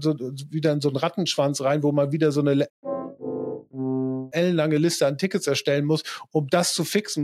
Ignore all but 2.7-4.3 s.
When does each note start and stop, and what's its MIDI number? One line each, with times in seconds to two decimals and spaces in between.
2.84 3.06 30
2.84 3.06 41
2.84 3.06 60
2.84 3.06 64
2.84 3.06 73
3.20 3.53 32
3.20 3.53 48
3.20 3.53 59
3.20 3.53 65
3.20 3.53 69
3.73 4.21 48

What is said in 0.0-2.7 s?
so, wieder in so einen Rattenschwanz rein, wo man wieder so eine